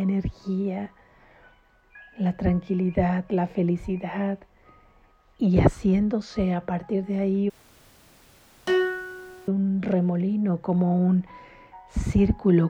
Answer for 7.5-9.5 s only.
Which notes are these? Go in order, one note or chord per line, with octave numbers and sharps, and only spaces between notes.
F#4